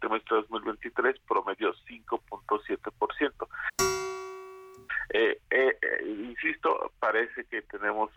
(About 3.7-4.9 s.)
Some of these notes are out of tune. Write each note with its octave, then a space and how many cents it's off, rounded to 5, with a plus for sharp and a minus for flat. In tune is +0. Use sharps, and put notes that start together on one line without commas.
F#4 +40 F5 +0 B5 -25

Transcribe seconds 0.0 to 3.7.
trimestre de 2023 promedió 5.7%.